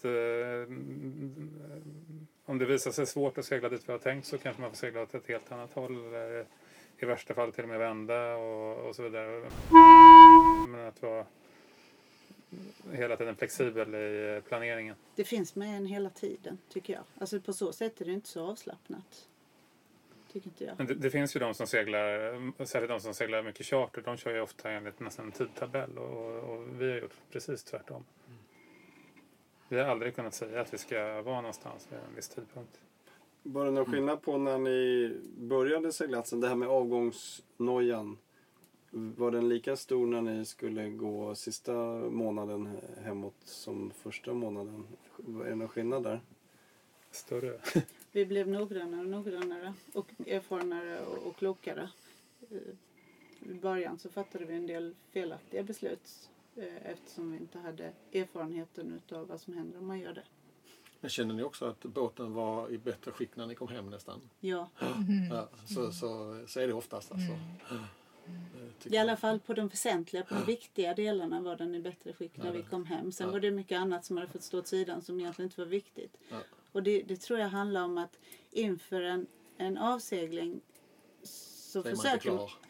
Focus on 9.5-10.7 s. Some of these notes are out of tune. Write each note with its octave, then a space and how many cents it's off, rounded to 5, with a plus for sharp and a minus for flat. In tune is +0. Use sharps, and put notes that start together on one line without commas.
E4 -15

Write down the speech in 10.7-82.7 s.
Men att vara hela tiden flexibel i eh, planeringen. Det finns med en hela tiden tycker jag. Alltså på så sätt är det inte så avslappnat. Tycker inte jag. Men det, det finns ju de som seglar, särskilt de som seglar mycket charter, de kör ju ofta enligt nästan en tidtabell och, och vi har gjort precis tvärtom. Vi har aldrig kunnat säga att vi ska vara någonstans vid en viss tidpunkt. Var det någon skillnad på när ni började seglatsen? Det här med avgångsnojan. Var den lika stor när ni skulle gå sista månaden hemåt som första månaden? Är det någon skillnad där? Större. Vi blev noggrannare och noggrannare och erfarenare och, klokare. I början så fattade vi en del felaktiga beslut eh, eftersom vi inte hade erfarenheten utav vad som händer om man gör det. Men känner ni också att båten var i bättre skick när ni kom hem nästan? Ja, Ja, så, så, så är det oftast alltså. Tycker i alla fall på de väsentliga, på de viktiga delarna var den i bättre skick när vi kom hem. Sen Ja. var det mycket annat som hade fått stå åt sidan som egentligen inte var viktigt. Ja. Och det, det tror jag handlar om att inför en, en avsegling så Så man försöker klar.